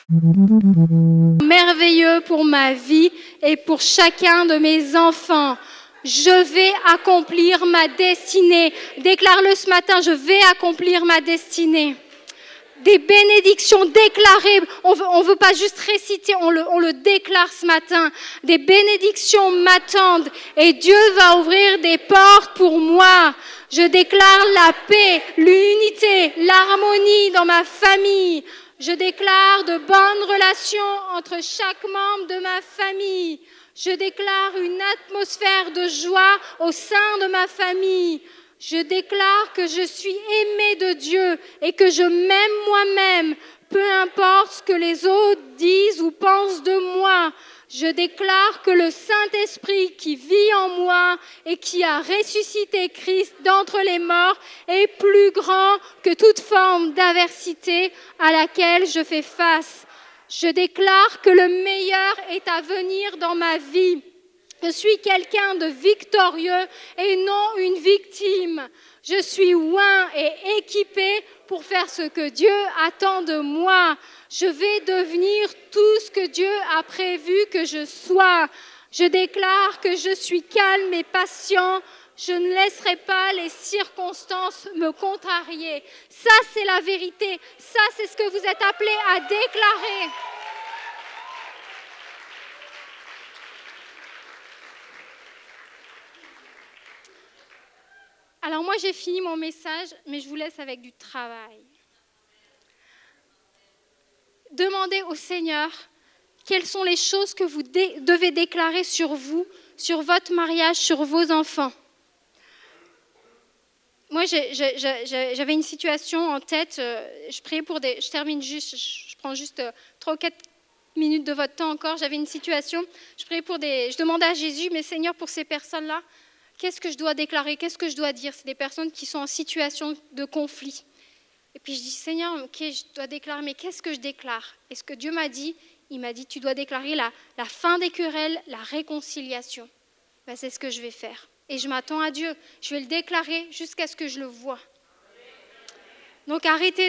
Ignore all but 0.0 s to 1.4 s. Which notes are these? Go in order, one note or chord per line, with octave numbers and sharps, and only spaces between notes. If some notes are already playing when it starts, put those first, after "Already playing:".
E3
E3
G3
A3
G3
E3
E3